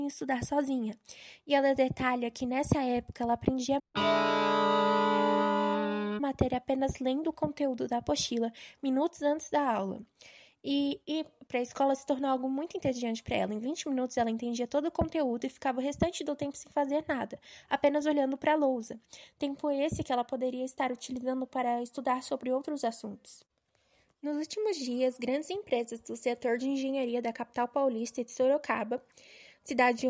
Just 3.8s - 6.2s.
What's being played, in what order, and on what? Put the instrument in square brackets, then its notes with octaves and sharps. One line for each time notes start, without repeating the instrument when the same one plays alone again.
[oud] D3 E4 G4 [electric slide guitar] G#3 [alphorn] D4 [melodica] B5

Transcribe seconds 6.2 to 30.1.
matéria apenas lendo o conteúdo da apostila minutos antes da aula. E ir para a escola se tornou algo muito entediante para ela. Em 20 minutos ela entendia todo o conteúdo e ficava o restante do tempo sem fazer nada, apenas olhando para a lousa. Tempo esse que ela poderia estar utilizando para estudar sobre outros assuntos. Nos últimos dias, grandes empresas do setor de engenharia da capital paulista e de Sorocaba cidade